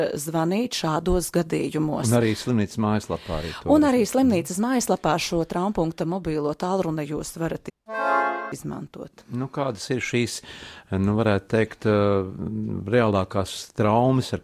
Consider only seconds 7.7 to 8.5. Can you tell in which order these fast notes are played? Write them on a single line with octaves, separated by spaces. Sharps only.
A3 C5 C#4 F4 G#4